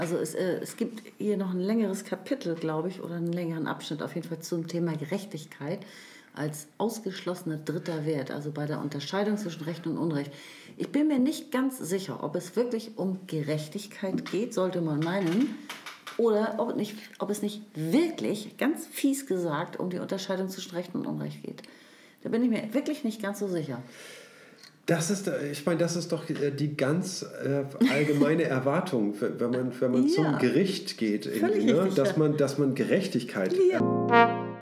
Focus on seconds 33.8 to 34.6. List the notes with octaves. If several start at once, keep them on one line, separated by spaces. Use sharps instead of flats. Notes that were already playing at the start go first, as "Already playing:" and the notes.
Already playing: A#2 F3 G#3 C4 F4
A#3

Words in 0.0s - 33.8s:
Also es, äh, es gibt hier noch ein längeres Kapitel, glaube ich, oder einen längeren Abschnitt auf jeden Fall zum Thema Gerechtigkeit als ausgeschlossener dritter Wert, also bei der Unterscheidung zwischen Recht und Unrecht. Ich bin mir nicht ganz sicher, ob es wirklich um Gerechtigkeit geht, sollte man meinen, oder ob, nicht, ob es nicht wirklich, ganz fies gesagt, um die Unterscheidung zwischen Recht und Unrecht geht. Da bin ich mir wirklich nicht ganz so sicher. Das ist, ich meine, das ist doch äh, die ganz äh, allgemeine Erwartung, wenn man, wenn man ja. zum Gericht geht, ne? dass, man, dass man Gerechtigkeit ja.